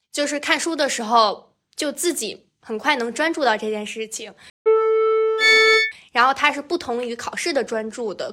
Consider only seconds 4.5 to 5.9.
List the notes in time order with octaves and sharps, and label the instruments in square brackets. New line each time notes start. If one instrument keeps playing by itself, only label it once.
[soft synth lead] A4
[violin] A6 C#7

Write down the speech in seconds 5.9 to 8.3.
然后它是不同于考试的专注的。